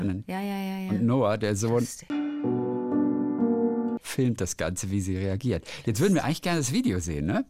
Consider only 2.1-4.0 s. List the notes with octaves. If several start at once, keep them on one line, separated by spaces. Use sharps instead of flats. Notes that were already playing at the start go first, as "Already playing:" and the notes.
Already playing: D4
B2
D4
A#3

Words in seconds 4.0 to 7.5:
filmt das Ganze, wie sie reagiert. Jetzt würden wir eigentlich gerne das Video sehen, ne?